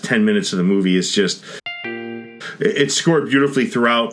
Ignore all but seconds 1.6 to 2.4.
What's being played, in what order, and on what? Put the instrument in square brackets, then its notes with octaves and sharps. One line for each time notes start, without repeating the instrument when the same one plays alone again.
[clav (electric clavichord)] F5
[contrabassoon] A#2 [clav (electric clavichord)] G4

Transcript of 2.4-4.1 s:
it's scored beautifully throughout.